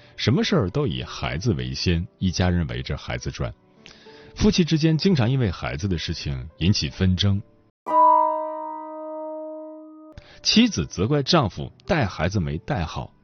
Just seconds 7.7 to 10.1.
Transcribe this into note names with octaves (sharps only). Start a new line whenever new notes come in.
D#4 A#5 B5 D6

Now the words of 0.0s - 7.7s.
什么事儿都以孩子为先，一家人围着孩子转。夫妻之间经常因为孩子的事情引起纷争，